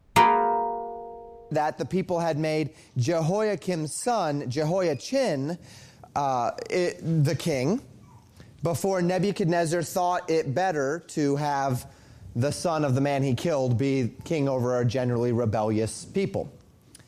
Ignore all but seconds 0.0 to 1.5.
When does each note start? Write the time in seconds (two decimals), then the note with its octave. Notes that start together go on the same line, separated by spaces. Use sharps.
0.16 A#3 F#4 G#4 B4 F5 G5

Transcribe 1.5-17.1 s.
that, the people had made Jehoiakim's son, Jehoiachin, uh, it, the king, before Nebuchadnezzar thought it better to have the son of the man he killed be king over a generally rebellious people.